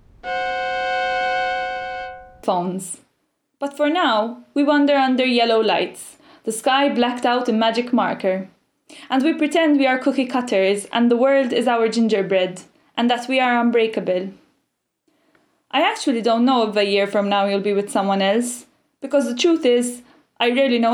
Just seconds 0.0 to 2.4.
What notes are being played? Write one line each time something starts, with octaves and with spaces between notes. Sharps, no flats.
C5 F#5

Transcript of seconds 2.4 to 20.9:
phones. But for now, we wander under yellow lights, the sky blacked out in magic marker. And we pretend we are cookie cutters and the world is our gingerbread, and that we are unbreakable. I actually don't know if a year from now you'll be with someone else, because the truth is, I rarely know